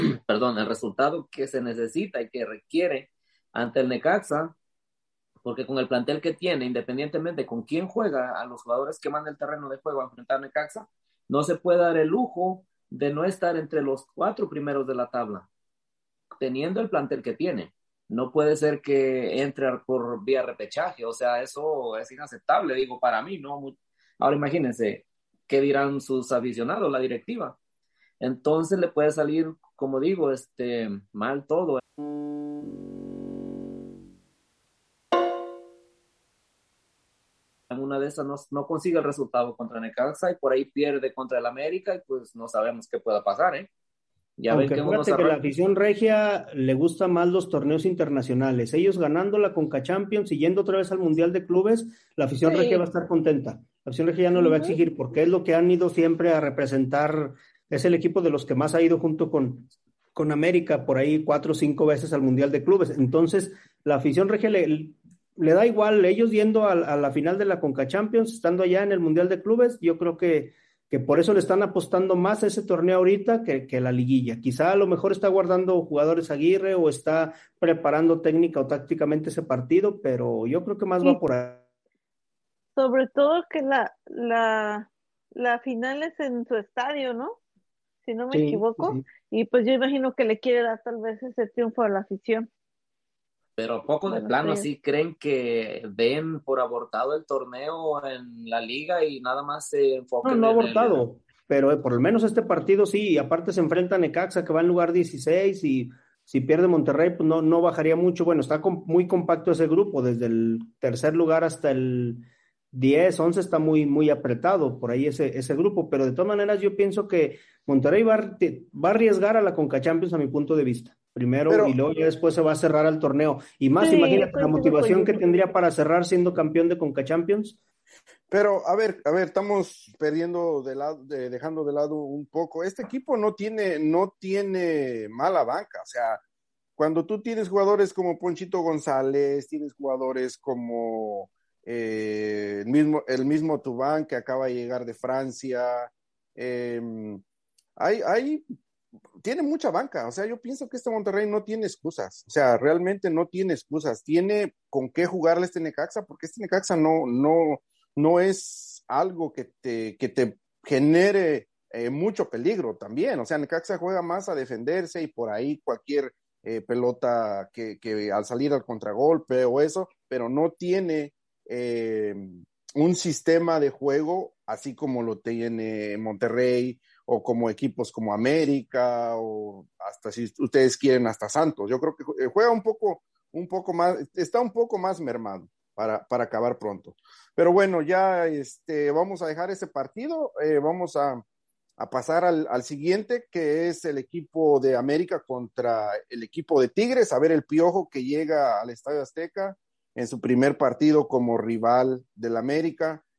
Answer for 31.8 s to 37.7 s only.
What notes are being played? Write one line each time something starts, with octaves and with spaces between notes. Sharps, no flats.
D3
F#1
F4 B4 C#5